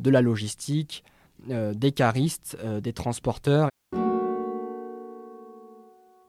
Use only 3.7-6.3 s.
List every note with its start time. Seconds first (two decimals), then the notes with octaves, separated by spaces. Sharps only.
3.92 A3 A#3 D4 F#4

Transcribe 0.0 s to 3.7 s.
de la logistique, des caristes, des transporteurs